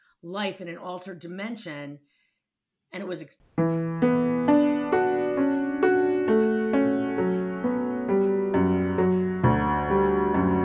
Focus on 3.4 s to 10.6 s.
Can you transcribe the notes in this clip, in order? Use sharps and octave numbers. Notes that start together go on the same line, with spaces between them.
E3
B3
D4
F#4
C#4
F#4
A3
C#4
F#3
B3
G3
F#2
F#3
D2
G3
F#2